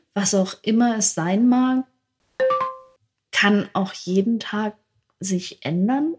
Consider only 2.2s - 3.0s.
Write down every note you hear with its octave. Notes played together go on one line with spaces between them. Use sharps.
C5
D6
C6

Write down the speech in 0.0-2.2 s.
was auch immer es sein mag,